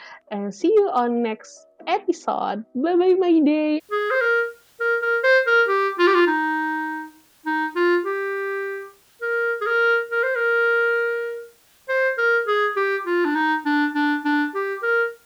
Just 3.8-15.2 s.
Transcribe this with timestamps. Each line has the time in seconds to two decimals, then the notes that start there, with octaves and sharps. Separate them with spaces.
3.91 G#4
4.11 C5
4.21 A#4
4.80 A#4
5.02 A#4
5.23 C5
5.47 A#4
5.68 G4
5.98 F4
6.07 G4
6.14 F4
6.27 D#4
7.46 D#4
7.76 F4
8.04 G4
9.22 A#4
9.61 G#4
9.67 A#4
10.11 A#4
10.23 C5
10.36 A#4
11.89 C5
12.18 A#4
12.47 G#4
12.76 G4
13.06 F4
13.25 D4
13.35 D#4
13.65 D4
13.95 D4
14.25 D4
14.54 G4
14.83 A#4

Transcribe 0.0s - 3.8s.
And see you on next episode. Bye-bye my day.